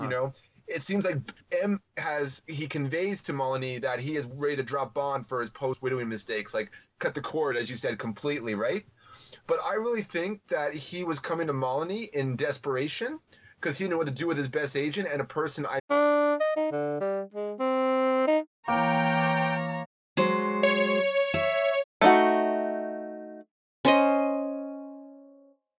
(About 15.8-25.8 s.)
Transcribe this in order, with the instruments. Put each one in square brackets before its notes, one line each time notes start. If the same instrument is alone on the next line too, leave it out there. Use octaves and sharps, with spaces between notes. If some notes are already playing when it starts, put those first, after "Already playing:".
[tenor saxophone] D4
D#5
D#4
D3
G3
G#3
C4
D#4
[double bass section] E3 [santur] A#3 [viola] C#5 A#5 [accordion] G5
[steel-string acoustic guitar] F#3 G#3 C5
[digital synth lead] C#5
[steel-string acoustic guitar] E5
[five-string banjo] A3 D#4 F#4
[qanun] C#4 C5 D#5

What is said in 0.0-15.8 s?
You know, it seems like M has he conveys to Molyneux that he is ready to drop Bond for his post widowing mistakes, like cut the cord, as you said, completely, right? But I really think that he was coming to Molyneux in desperation because he didn't know what to do with his best agent and a person I